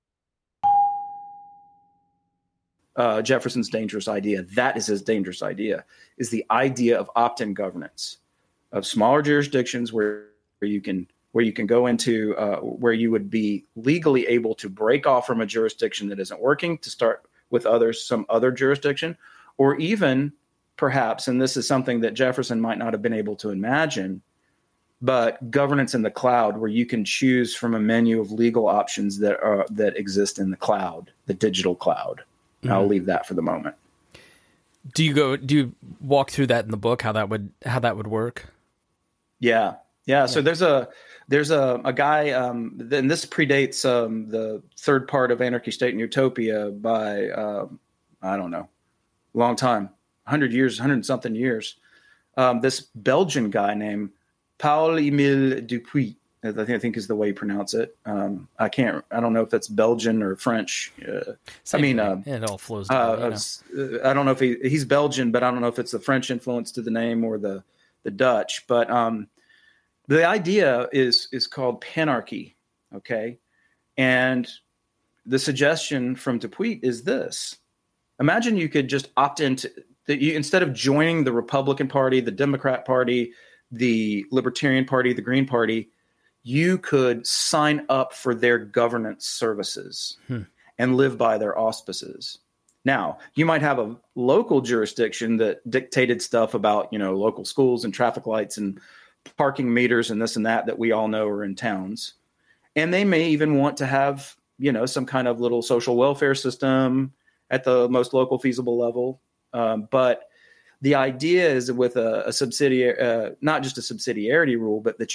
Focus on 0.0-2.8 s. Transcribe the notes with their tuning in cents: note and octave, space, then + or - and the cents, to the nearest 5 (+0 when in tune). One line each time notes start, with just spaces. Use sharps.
G#5 -40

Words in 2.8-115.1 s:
uh, Jefferson's dangerous idea. That is his dangerous idea. Is the idea of opt-in governance of smaller jurisdictions where, where you can where you can go into uh, where you would be legally able to break off from a jurisdiction that isn't working to start with others some other jurisdiction, or even perhaps, and this is something that Jefferson might not have been able to imagine but governance in the cloud where you can choose from a menu of legal options that are that exist in the cloud the digital cloud. Mm-hmm. i'll leave that for the moment. Do you go do you walk through that in the book how that would how that would work? Yeah. Yeah, so there's a there's a, a guy um, and this predates um, the third part of anarchy state and utopia by um, i don't know long time 100 years 100 something years um, this belgian guy named Paul Emile de Puydt. I think I think is the way you pronounce it. Um, I can't. I don't know if that's Belgian or French. Uh, I mean, uh, it all flows. Uh, down, uh, I don't know if he he's Belgian, but I don't know if it's the French influence to the name or the the Dutch. But um, the idea is is called panarchy. Okay, and the suggestion from de Puydt is this: Imagine you could just opt into that. You instead of joining the Republican Party, the Democrat Party, the Libertarian Party, the Green Party, you could sign up for their governance services hmm. and live by their auspices. Now, you might have a local jurisdiction that dictated stuff about, you know, local schools and traffic lights and parking meters and this and that that we all know are in towns. And they may even want to have, you know, some kind of little social welfare system at the most local feasible level. Um, but the idea is with a, a subsidiary, uh, not just a subsidiarity rule, but that